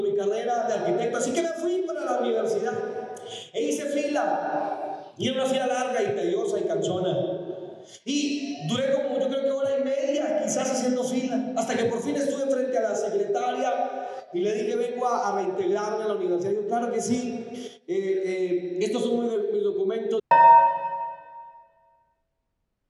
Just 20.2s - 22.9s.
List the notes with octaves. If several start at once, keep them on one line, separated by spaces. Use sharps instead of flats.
C#5 E5 A#5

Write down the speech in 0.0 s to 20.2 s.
mi carrera de arquitecto. Así que me fui para la universidad. E hice fila. Y era una fila larga y tediosa y cansona. Y duré como yo creo que hora y media, quizás haciendo fila, hasta que por fin estuve frente a la secretaria y le dije, vengo a, a reintegrarme a la universidad. Dijo, claro que sí, eh, eh, estos son mis, documentos.